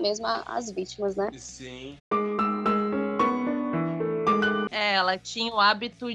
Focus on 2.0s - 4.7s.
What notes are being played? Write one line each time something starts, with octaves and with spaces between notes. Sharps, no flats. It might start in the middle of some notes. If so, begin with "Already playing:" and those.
G#3 D6
G#3 E6
G#3 E6
C#4
B3 C#6
D4
E3
A3
G#3 D6
F#6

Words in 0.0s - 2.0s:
mesmo a- as vítimas, né? Sim.